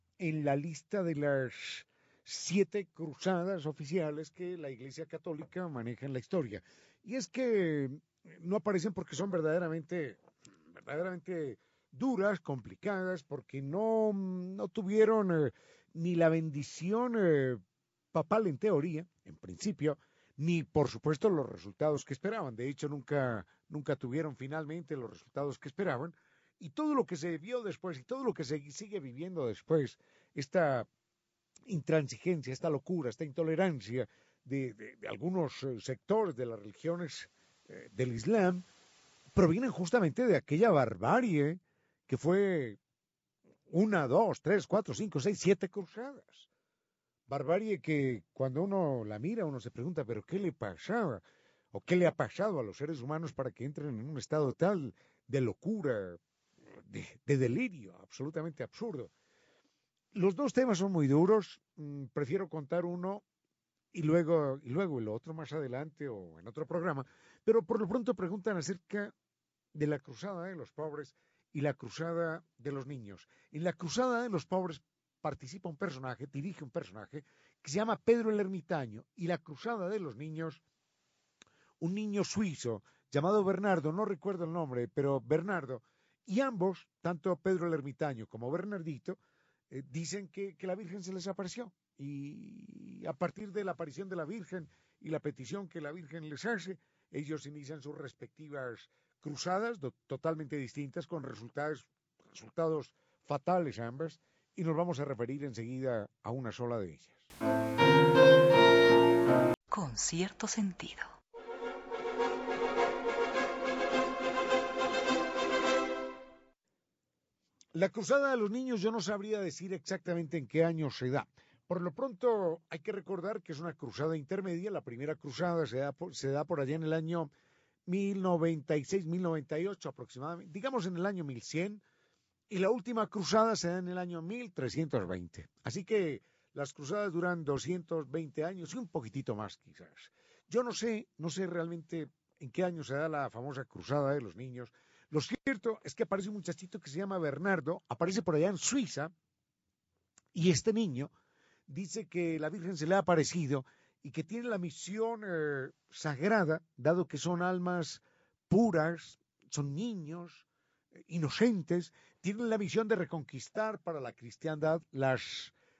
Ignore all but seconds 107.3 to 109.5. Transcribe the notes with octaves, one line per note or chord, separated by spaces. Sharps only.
A2 A3 C4
D#2 C#3 F3 C4 A#4
D#2 C#3 F3 C4 C5
A#2 F3 A3 C#4 A#4
A#2 F3 A3 C#4
C2 A#2 A3 C4 D#4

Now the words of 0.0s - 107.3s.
en la lista de las siete cruzadas oficiales que la Iglesia Católica maneja en la historia. Y es que no aparecen porque son verdaderamente, verdaderamente duras, complicadas, porque no, no tuvieron eh, ni la bendición eh, papal en teoría, en principio, ni por supuesto los resultados que esperaban. De hecho, nunca, nunca tuvieron finalmente los resultados que esperaban. Y todo lo que se vio después y todo lo que se sigue viviendo después, esta intransigencia, esta locura, esta intolerancia de, algunos eh, sectores de las religiones eh, del Islam, provienen justamente de aquella barbarie que fue una, dos, tres, cuatro, cinco, seis, siete cruzadas barbarie que cuando uno la mira uno se pregunta, pero ¿qué le pasaba? ¿O qué le ha pasado a los seres humanos para que entren en un estado tal de locura, de, delirio, absolutamente absurdo? Los dos temas son muy duros, mm, prefiero contar uno y luego, y luego el otro más adelante o en otro programa, pero por lo pronto preguntan acerca de la cruzada de los pobres y la cruzada de los niños. En la cruzada de los pobres participa un personaje, dirige un personaje que se llama Pedro el Ermitaño y la Cruzada de los Niños, un niño suizo llamado Bernardo, no recuerdo el nombre, pero Bernardo, y ambos, tanto Pedro el Ermitaño como Bernardito, eh, dicen que, que, la Virgen se les apareció. Y a partir de la aparición de la Virgen y la petición que la Virgen les hace, ellos inician sus respectivas cruzadas totalmente distintas con resultados, resultados fatales ambas y nos vamos a referir enseguida a una sola de ellas.